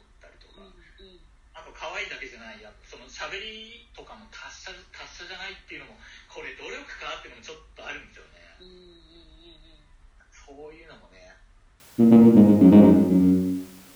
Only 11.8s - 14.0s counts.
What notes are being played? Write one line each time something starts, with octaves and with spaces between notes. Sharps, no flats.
A#2
A#2
A#2
G#2
G#2
F#2
G#2
F#2
F#2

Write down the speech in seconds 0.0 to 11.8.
たりとか、うんうん。あと可愛いだけじゃないやその喋りとかも達者達者じゃないっていうのもこれ努力かっていうのもちょっとあるんですよね、そういうのもね。